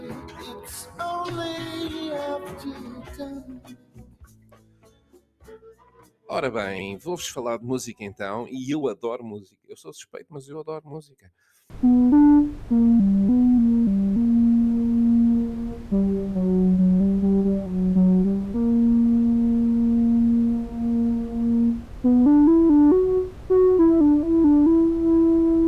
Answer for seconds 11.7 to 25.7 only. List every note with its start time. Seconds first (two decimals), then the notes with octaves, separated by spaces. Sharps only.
11.83 B3
12.12 D4
12.70 A#3
13.00 G3
13.29 B3
13.58 A#3
13.87 G3
14.16 A#3
15.91 G3
16.35 F#3
16.78 F#3
17.00 G3
17.22 G3
17.44 G3
17.66 F#3
17.95 F#3
18.24 G3
18.54 A#3
22.04 B3
22.26 D4
22.47 E4
22.69 D4
22.92 F#4
23.50 F#4
23.79 E4
24.01 D4
24.23 E4
24.44 D4
24.66 E4